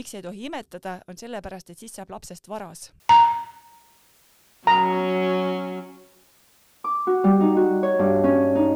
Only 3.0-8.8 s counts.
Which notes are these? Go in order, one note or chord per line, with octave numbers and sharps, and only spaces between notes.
A#5
F#3 C#4 A#5
D6
F#4
G3
D#4
F#4
C#5
G2
C#4
D#4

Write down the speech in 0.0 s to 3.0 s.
miks ei tohi imetada, on sellepärast, et siis saab lapsest varas,